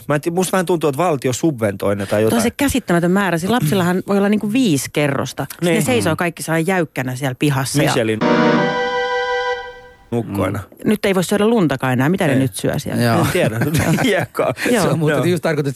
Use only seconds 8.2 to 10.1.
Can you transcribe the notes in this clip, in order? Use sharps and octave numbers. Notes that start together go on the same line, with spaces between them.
D#3 F#3 A#3 B3 D4
B4 G5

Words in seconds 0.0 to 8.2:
Mä en tiedä, musta vähän tuntuu, että valtio subventoi ne tai Tuo jotain. se käsittämätön määrä. Siis lapsillahan voi olla niinku viisi kerrosta. Niin. Niin. Ne seisoo kaikki saa jäykkänä siellä pihassa. Michelin